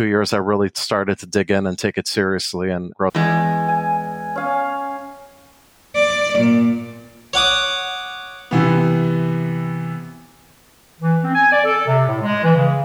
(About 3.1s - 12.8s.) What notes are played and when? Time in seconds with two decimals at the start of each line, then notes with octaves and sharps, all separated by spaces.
3.15 E2 G#3
3.68 G#5
4.36 C#4 F5
5.93 D5
6.36 A#2
7.33 C#5 F#5 D6 D#6
8.51 C3 E3 B3
11.00 E3
11.23 C4
11.34 G#5
11.51 D5
11.64 A4
11.86 C3
12.07 A2
12.21 G#3
12.43 E3
12.56 C#3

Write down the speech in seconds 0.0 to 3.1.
years, I really started to dig in and take it seriously and grow